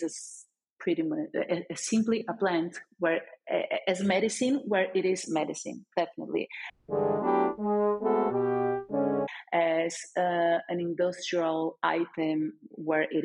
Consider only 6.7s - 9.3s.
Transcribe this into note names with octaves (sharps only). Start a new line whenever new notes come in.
G2 D3 E3 G#3
F#3 A3 B3 D4 E4 G4
G#3
G#3 A3 B3 C4 F#4 A4
B2 G4
G#2 D3 G#3 C#4